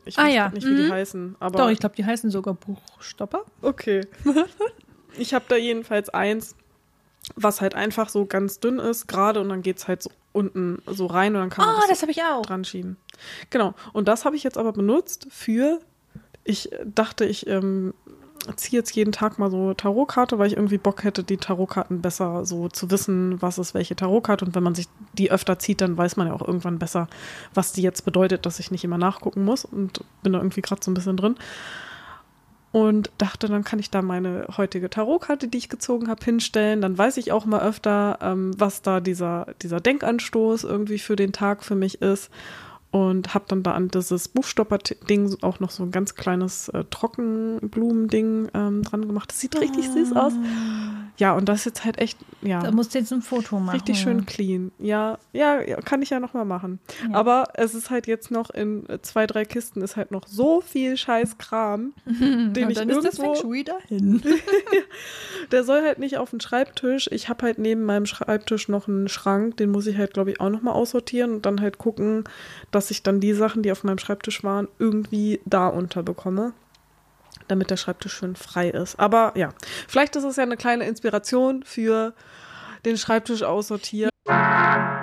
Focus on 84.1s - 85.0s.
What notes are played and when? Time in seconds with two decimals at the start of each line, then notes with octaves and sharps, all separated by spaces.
84.28 C#3 F#3 A3 F4
84.56 F4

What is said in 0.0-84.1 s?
Ich Ah weiß ja, nicht, wie die mhm. heißen, aber Doch, ich glaube, die heißen sogar Buchstopper. Okay. ich habe da jedenfalls eins, was halt einfach so ganz dünn ist, gerade und dann geht's halt so unten so rein und dann kann man Ah, das, das habe ich auch. dran schieben. Genau. Und das habe ich jetzt aber benutzt für, ich dachte, ich ähm, ziehe jetzt jeden Tag mal so Tarotkarte, weil ich irgendwie Bock hätte, die Tarotkarten besser so zu wissen, was ist welche Tarotkarte. Und wenn man sich die öfter zieht, dann weiß man ja auch irgendwann besser, was die jetzt bedeutet, dass ich nicht immer nachgucken muss. Und bin da irgendwie gerade so ein bisschen drin. und dachte, dann kann ich da meine heutige Tarotkarte, die ich gezogen habe, hinstellen. Dann weiß ich auch mal öfter, ähm, was da dieser, dieser Denkanstoß irgendwie für den Tag für mich ist und habe dann da an dieses Buchstopper-Ding auch noch so ein ganz kleines äh, Trockenblumen-Ding ähm, dran gemacht. Das sieht richtig süß aus. Ja, und das ist jetzt halt echt, ja. Da musst du jetzt ein Foto machen. Richtig schön clean. Ja, ja, ja kann ich ja noch mal machen. Ja. Aber es ist halt jetzt noch in zwei, drei Kisten ist halt noch so viel scheiß Kram, den und ich dann irgendwo, ist das Feng Shui dahin. der soll halt nicht auf den Schreibtisch. Ich habe halt neben meinem Schreibtisch noch einen Schrank, den muss ich halt, glaube ich, auch noch mal aussortieren und dann halt gucken, dass ich dann die Sachen, die auf meinem Schreibtisch waren, irgendwie da unterbekomme damit der Schreibtisch schön frei ist. Aber ja, vielleicht ist es ja eine kleine Inspiration für den Schreibtisch aussortieren.